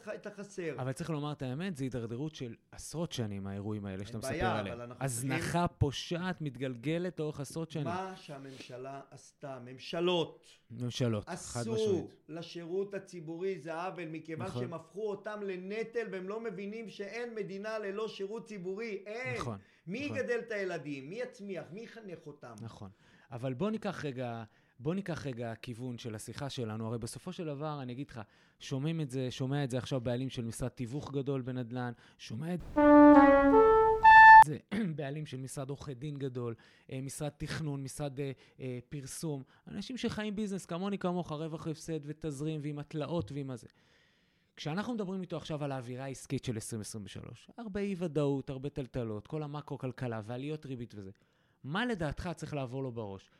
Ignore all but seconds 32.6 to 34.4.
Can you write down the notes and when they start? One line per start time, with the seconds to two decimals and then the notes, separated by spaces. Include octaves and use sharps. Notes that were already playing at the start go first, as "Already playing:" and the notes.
32.77 D4
33.15 C#4
33.53 A4
34.04 A5